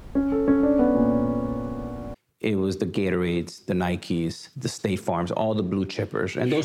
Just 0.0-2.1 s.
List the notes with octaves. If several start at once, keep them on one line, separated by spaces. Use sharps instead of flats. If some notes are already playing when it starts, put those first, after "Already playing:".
C#4
A4
C#4
D4
B3
A#2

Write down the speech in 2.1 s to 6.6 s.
it was the Gatorades, the Nikes, the State Farms, all the blue chippers, and those